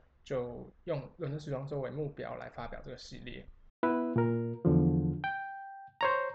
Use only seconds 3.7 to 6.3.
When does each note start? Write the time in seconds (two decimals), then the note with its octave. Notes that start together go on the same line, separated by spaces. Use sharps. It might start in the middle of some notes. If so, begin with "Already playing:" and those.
3.83 B3 E4 B4
4.16 A#2 A#4
4.65 E2 D3 F3
5.24 G5
6.01 C5 C#5 A#5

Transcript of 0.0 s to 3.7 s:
就用伦敦时装周为目标来发表这个系列，